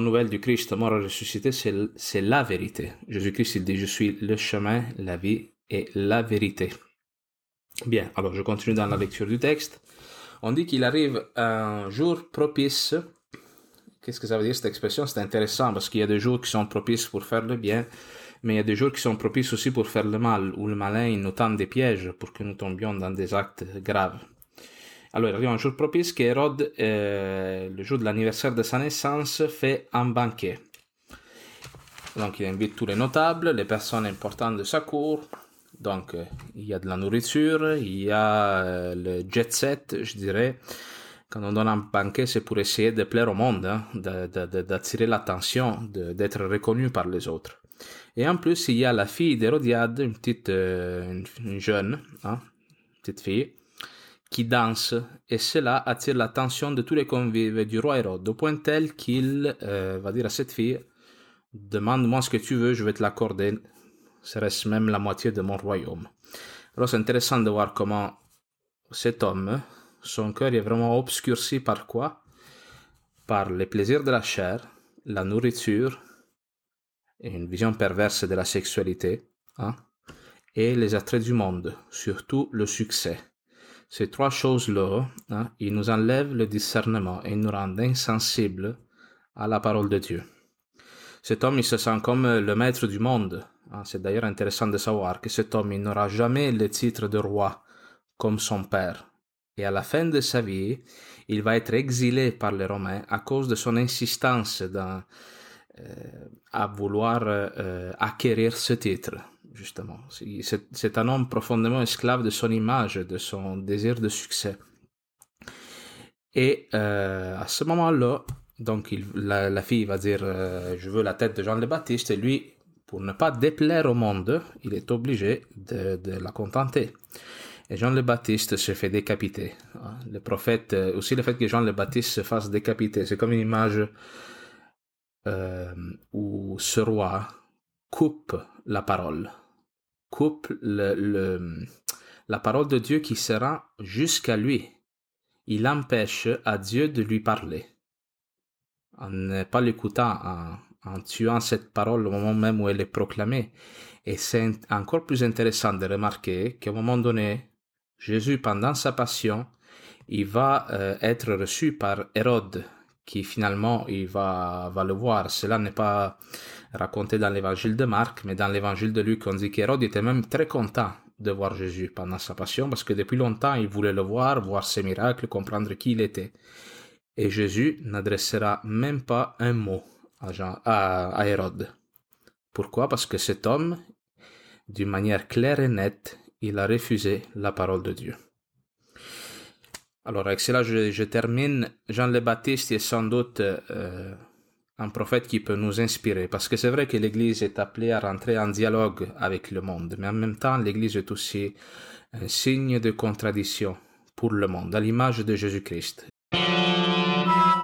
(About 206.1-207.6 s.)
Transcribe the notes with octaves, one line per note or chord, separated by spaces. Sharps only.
D3 F3 F#3
B5 E6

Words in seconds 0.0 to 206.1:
nouvelle du Christ mort et ressuscité, c'est la vérité. Jésus-Christ, il dit, je suis le chemin, la vie et la vérité. Bien, alors je continue dans la lecture du texte. On dit qu'il arrive un jour propice. Qu'est-ce que ça veut dire cette expression? C'est intéressant parce qu'il y a des jours qui sont propices pour faire le bien, mais il y a des jours qui sont propices aussi pour faire le mal, où le malin nous tend des pièges pour que nous tombions dans des actes graves. Alors, il arrive un jour propice qu'Hérode, euh, le jour de l'anniversaire de sa naissance, fait un banquet. Donc, il invite tous les notables, les personnes importantes de sa cour. Donc, euh, il y a de la nourriture, il y a euh, le jet set, je dirais. Quand on donne un banquet, c'est pour essayer de plaire au monde, hein, d'attirer l'attention, d'être reconnu par les autres. Et en plus, il y a la fille d'Hérodiade, une petite, une, jeune, hein, petite fille, qui danse, et cela attire l'attention de tous les convives du roi Hérode, au point tel qu'il euh, va dire à cette fille, demande-moi ce que tu veux, je vais te l'accorder, serait-ce même la moitié de mon royaume. Alors c'est intéressant de voir comment cet homme, son cœur est vraiment obscurci par quoi? Par les plaisirs de la chair, la nourriture, une vision perverse de la sexualité, hein, et les attraits du monde, surtout le succès. Ces trois choses-là, hein, ils nous enlèvent le discernement et nous rendent insensibles à la parole de Dieu. Cet homme, il se sent comme le maître du monde. Hein. C'est d'ailleurs intéressant de savoir que cet homme, il n'aura jamais le titre de roi comme son père. Et à la fin de sa vie, il va être exilé par les Romains à cause de son insistance dans, à vouloir euh, acquérir ce titre justement. C'est un homme profondément esclave de son image, de son désir de succès. Et euh, à ce moment-là, donc la, fille va dire euh, je veux la tête de Jean le Baptiste et lui, pour ne pas déplaire au monde, il est obligé de, la contenter. Et Jean le Baptiste se fait décapiter. Le prophète, euh, aussi le fait que Jean le Baptiste se fasse décapiter, c'est comme une image euh, où ce roi coupe la parole coupe le, la parole de Dieu qui sera jusqu'à lui. Il empêche à Dieu de lui parler. En ne pas l'écoutant, en, en tuant cette parole au moment même où elle est proclamée. Et c'est encore plus intéressant de remarquer qu'à un moment donné, Jésus, pendant sa passion, il va euh, être reçu par Hérode, qui finalement il va, va le voir. Cela n'est pas raconté dans l'évangile de Marc, mais dans l'évangile de Luc, on dit qu'Hérode était même très content de voir Jésus pendant sa passion, parce que depuis longtemps il voulait le voir, voir ses miracles, comprendre qui il était. Et Jésus n'adressera même pas un mot à, Jean, à, à Hérode. Pourquoi? Parce que cet homme, d'une manière claire et nette, il a refusé la parole de Dieu. Alors avec cela, je, termine. Jean le Baptiste est sans doute euh, un prophète qui peut nous inspirer, parce que c'est vrai que l'Église est appelée à rentrer en dialogue avec le monde, mais en même temps, l'Église est aussi un signe de contradiction pour le monde, à l'image de Jésus-Christ.